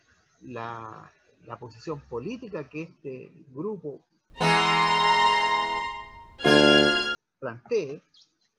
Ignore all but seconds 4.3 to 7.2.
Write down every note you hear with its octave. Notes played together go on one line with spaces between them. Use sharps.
E3 G#3 B3 A#5 C6
D2 D4 F4 F6 G#6